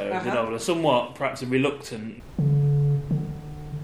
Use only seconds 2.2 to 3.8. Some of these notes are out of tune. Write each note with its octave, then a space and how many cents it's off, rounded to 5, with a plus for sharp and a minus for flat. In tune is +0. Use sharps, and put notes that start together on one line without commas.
D3 -40
D3 +25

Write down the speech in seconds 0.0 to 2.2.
of uh-huh. the novel, a somewhat perhaps a reluctant